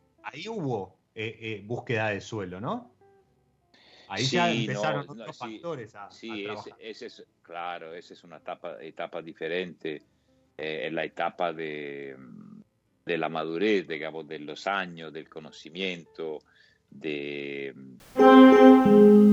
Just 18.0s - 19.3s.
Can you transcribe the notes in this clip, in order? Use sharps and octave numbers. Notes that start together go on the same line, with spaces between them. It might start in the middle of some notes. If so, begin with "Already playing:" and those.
C4 G#4
G#4
G#3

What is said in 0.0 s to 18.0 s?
ahí hubo eh, búsqueda de suelo, ¿no? Ahí ya empezaron otros factores a, sí, ese, es, claro, esa es una etapa, etapa diferente, en la etapa de de la madurez, digamos, de los años, del conocimiento, de...